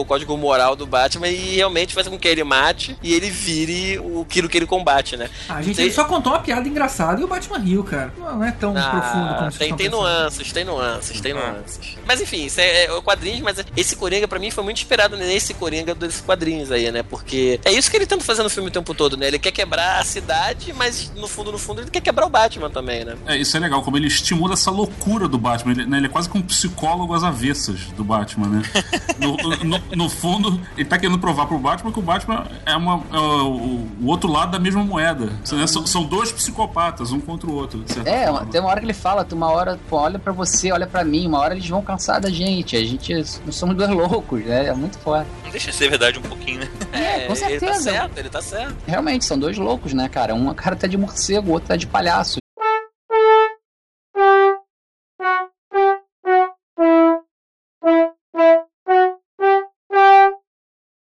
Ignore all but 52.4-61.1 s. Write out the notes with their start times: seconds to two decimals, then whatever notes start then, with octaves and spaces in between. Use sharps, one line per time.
52.60 A4
53.12 A4
54.17 G4
55.22 F#4
55.74 G4
56.26 F#4
56.79 E4
57.84 E4
58.36 E4
58.88 F#4
59.41 G4
59.93 G4